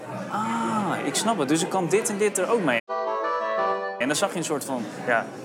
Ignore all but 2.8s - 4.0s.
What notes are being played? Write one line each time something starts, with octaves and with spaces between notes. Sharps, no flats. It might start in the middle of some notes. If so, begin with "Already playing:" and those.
A3 G4 B4
E4 A4 C#5
E4 B4 D5
A3 C#5 E5
G3 B4 D5
G3